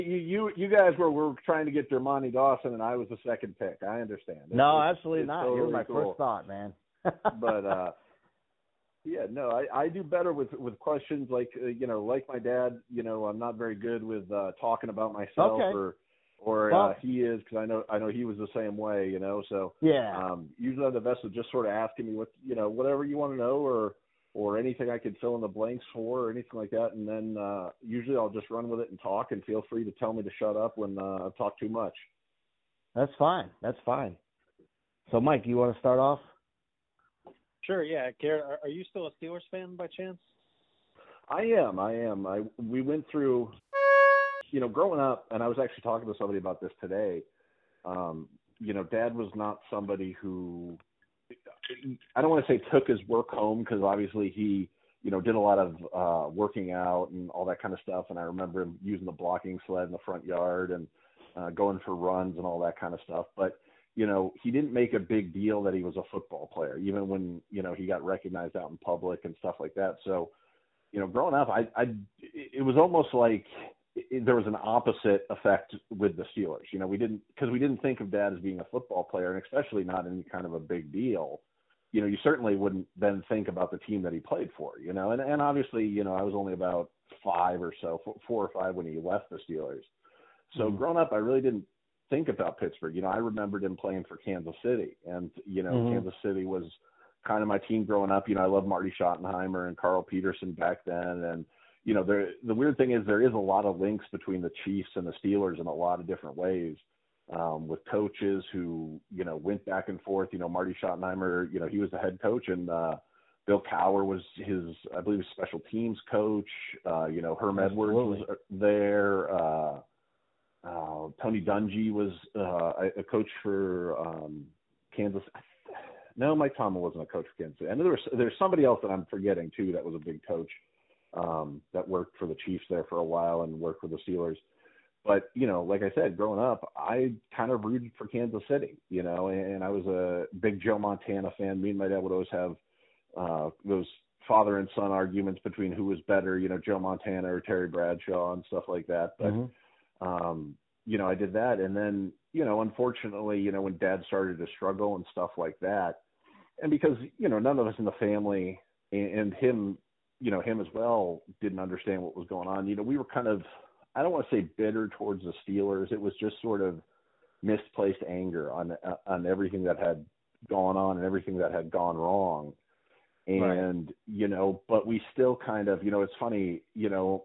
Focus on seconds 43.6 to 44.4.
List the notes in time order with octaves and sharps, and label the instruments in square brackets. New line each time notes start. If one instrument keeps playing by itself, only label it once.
[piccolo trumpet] C#5